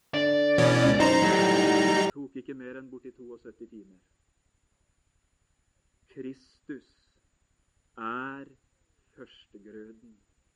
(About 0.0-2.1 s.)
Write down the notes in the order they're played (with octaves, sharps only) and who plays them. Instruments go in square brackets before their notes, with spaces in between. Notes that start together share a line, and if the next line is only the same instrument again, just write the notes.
[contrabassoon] D3 [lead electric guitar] D5
[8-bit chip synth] B2 E3 C#4
[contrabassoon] C#2
[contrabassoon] F#2 [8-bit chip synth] D#4 A#5 [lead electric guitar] C5
[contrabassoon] A2 [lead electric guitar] F#3 G3